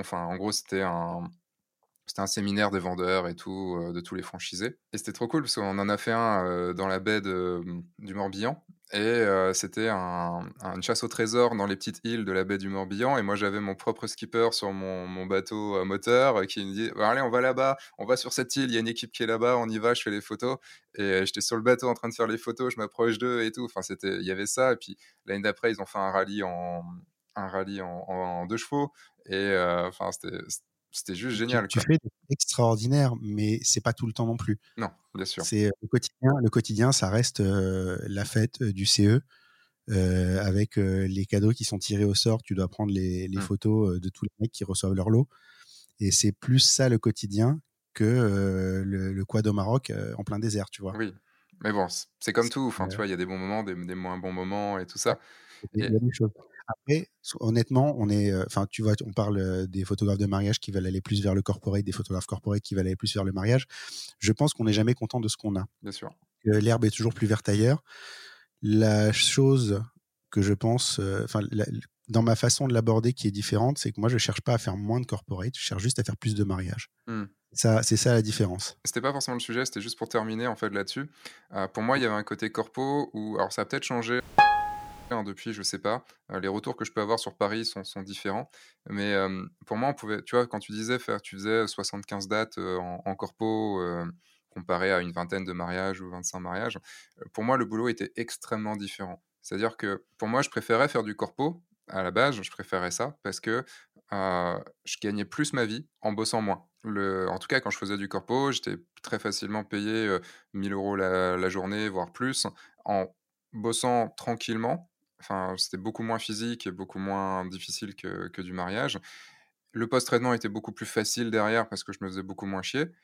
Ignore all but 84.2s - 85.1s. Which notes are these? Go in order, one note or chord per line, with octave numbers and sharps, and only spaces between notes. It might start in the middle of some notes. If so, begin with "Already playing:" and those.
G#5